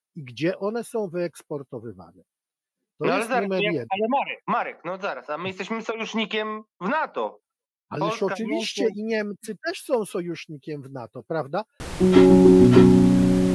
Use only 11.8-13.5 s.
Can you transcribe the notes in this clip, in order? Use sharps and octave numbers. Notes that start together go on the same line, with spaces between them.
F#3
C#4 F#4
F#3
C#4 F#4
B2
F#3 C#4 F#4